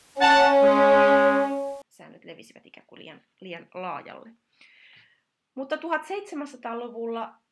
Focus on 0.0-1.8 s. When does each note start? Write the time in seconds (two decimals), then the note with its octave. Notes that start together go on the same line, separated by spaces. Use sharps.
0.20 C#4 F#5 A5
0.62 G#3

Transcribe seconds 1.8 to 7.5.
säännöt levisivät ikään kuin liian, liian laajalle. Mutta 1700-luvulla